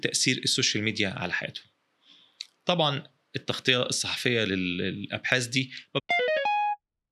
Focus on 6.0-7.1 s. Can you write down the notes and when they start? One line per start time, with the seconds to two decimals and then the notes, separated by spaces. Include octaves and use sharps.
6.10 F5
6.19 B4
6.28 D#5
6.37 C#5
6.45 G#5